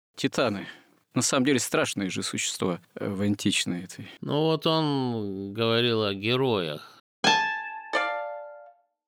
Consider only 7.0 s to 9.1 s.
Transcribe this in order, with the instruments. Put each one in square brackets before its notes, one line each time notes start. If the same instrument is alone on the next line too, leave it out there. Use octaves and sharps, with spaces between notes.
[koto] G#5 A5
[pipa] A4 D5 F5